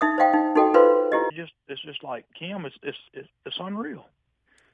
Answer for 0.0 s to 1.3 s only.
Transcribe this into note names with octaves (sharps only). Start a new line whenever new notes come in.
D#4 E5 D#6
C5 D#5 F5 G5
D#4
D#4 F#4 A4 D#5 G5
F4 B4 C5 F5 C6
E4 G4 D#5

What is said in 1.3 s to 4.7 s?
just it's just like Kim, it's it's it's, it's unreal.